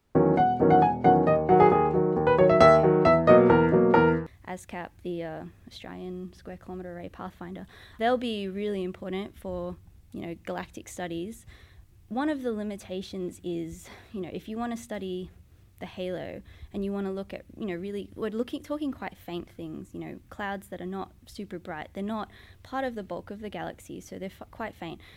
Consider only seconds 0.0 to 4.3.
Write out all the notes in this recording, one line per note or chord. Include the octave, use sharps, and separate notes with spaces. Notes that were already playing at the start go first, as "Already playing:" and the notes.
E2 D#3 F#3 C#4
E1 F#5
E2 D#3 F#3 C#4
F#5
E1 G#5
E2 D#3 F#3 C#4 F#5
D#2 D#5
D#3 F#3 F#5
G#4
D#2 G#4
D#3 F#3
D#2
B4
D#3 F#3 C#5
E5
D#2 E5
D#3 F#3
E2 E5
B2 F#3 A#3 D#5
E2 A#4
B2 F#3 A#3
E2 A#4